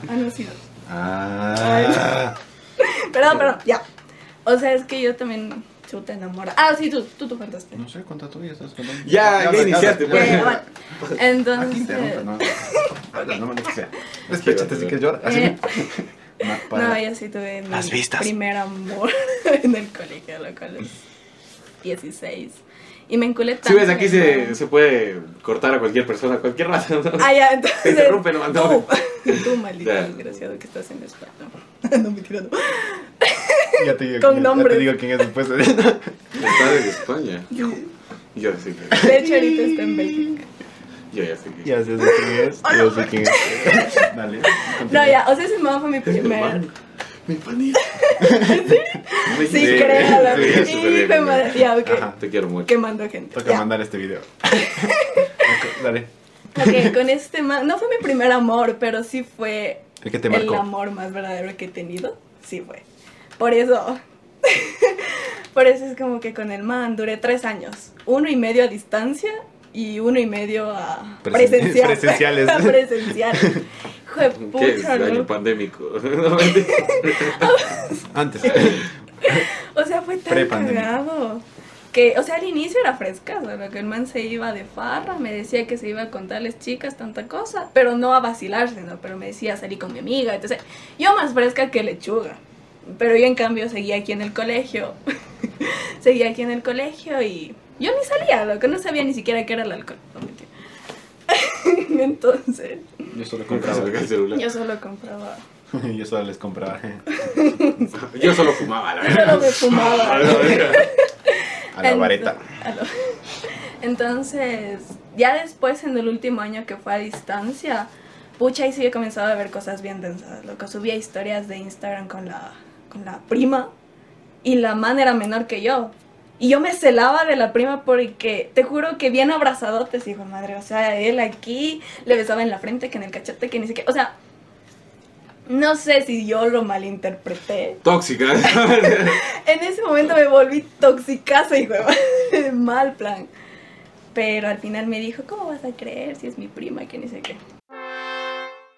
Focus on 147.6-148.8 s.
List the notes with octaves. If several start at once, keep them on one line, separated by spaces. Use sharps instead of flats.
C4 F#4 A4 C5